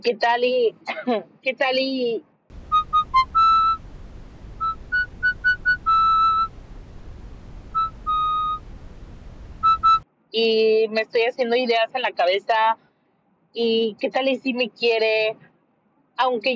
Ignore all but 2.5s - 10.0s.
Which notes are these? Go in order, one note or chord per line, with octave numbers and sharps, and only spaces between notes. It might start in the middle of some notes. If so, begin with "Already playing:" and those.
D#6
D#6
C6
E6
E6
F#6
F#6
F#6
F#6
E6
E6
D#6
E6
E6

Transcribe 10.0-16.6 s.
y me estoy haciendo ideas en la cabeza y qué tal y si me quiere, aunque